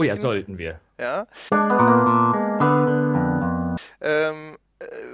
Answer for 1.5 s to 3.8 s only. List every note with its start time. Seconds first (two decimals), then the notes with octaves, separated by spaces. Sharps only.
1.52 G#3 D4
1.70 B3
1.79 A#2
1.87 A#3
2.06 A#2
2.34 G#3
2.60 D3 B3
2.87 D3
3.15 F2
3.42 F2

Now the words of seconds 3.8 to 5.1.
Ähm, äh,